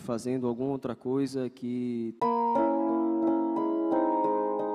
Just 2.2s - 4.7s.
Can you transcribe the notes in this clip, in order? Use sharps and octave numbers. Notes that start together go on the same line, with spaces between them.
A#3 B5
C#4 E4
A#3
C#4 E4
G#3 B5
C4 D#4
G#3
D#4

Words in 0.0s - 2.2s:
fazendo alguma outra coisa que